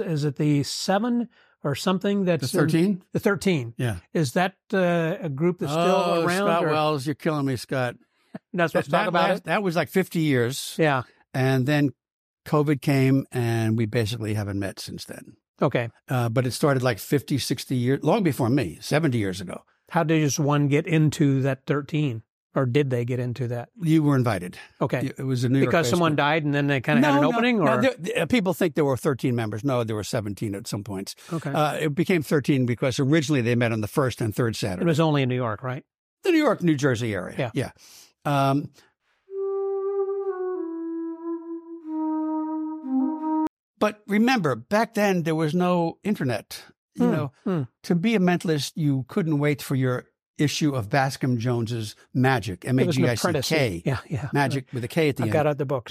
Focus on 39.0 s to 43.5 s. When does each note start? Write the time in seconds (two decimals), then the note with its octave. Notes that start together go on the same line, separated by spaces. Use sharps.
39.28 G4
40.22 G4
40.30 F#4
40.55 E4
41.82 D#4
42.83 C4
43.00 D#4
43.17 D#4